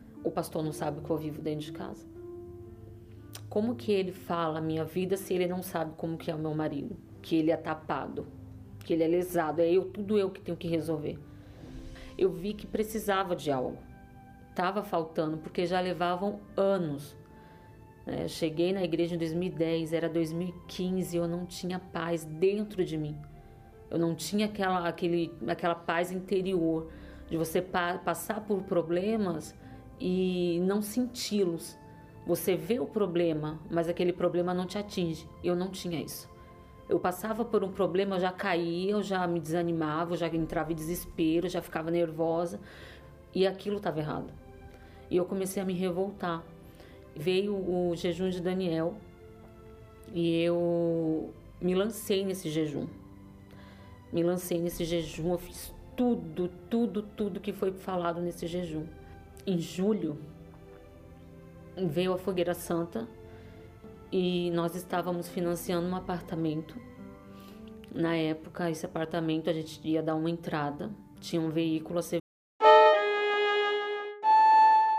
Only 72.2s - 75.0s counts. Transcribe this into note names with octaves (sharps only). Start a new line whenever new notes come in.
A4 D#5
G#4
A5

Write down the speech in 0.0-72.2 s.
O pastor não sabe o que eu vivo dentro de casa. Como que ele fala a minha vida se ele não sabe como que é o meu marido? Que ele é tapado, que ele é lesado, é eu, tudo eu que tenho que resolver. Eu vi que precisava de algo. Tava faltando porque já levavam anos. É, cheguei na igreja em 2010, era 2015, eu não tinha paz dentro de mim. Eu não tinha aquela, aquele, aquela paz interior de você pa passar por problemas e não senti-los. Você vê o problema, mas aquele problema não te atinge. Eu não tinha isso. Eu passava por um problema, eu já caía, eu já me desanimava, eu já entrava em desespero, já ficava nervosa e aquilo estava errado. E eu comecei a me revoltar. Veio o jejum de Daniel e eu me lancei nesse jejum. Me lancei nesse jejum, eu fiz tudo, tudo, tudo que foi falado nesse jejum. Em julho, veio a Fogueira Santa e nós estávamos financiando um apartamento. Na época, esse apartamento a gente ia dar uma entrada, tinha um veículo a ser